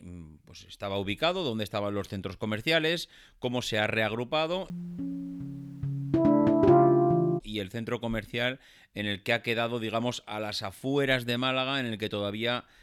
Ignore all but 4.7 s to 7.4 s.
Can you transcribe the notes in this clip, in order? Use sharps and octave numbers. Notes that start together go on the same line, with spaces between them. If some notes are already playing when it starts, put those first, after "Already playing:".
Already playing: F3
C#4
C#3
C#3
E4
A3 D4
E4
G4
C#3 F4
E3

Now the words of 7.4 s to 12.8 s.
y el centro comercial en el que ha quedado, digamos, a las afueras de Málaga, en el que todavía